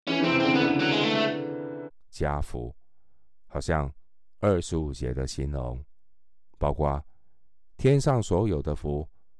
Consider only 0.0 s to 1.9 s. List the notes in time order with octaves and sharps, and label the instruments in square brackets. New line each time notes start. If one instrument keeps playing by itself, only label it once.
[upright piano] E3 [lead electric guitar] C#4
[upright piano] E3
[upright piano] C3 [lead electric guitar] C4
[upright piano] C#3
[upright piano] D3 [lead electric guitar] C4
[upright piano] C#3 [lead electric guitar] B3
[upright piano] D3
[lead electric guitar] F#3
G#3
A3
A3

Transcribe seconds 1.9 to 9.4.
加福，好像二十五节的形容，包括天上所有的福、